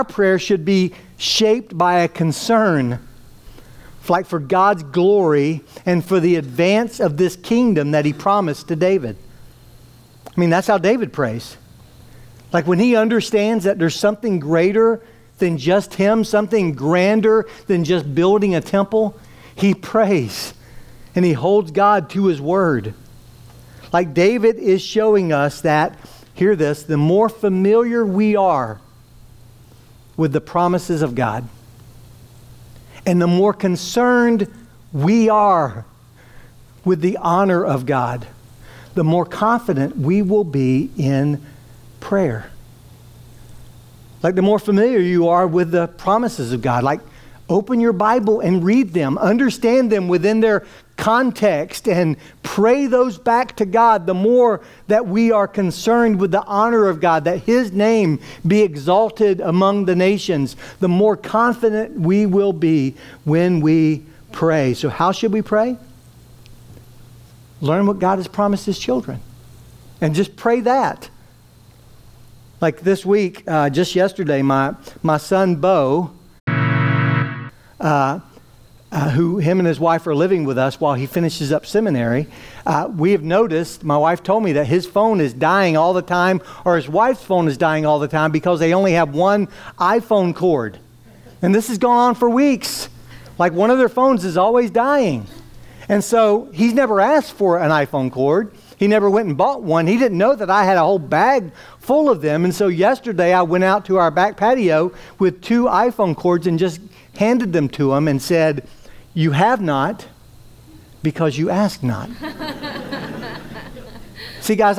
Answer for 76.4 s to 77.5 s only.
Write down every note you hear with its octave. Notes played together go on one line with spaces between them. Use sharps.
A#2 C#3 E3